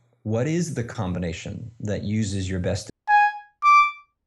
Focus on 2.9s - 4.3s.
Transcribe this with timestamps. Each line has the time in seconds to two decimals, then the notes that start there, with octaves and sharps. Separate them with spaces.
3.09 G#5
3.64 D6